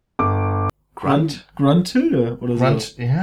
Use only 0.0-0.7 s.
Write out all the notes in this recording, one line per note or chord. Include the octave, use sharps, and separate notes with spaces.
G1 D6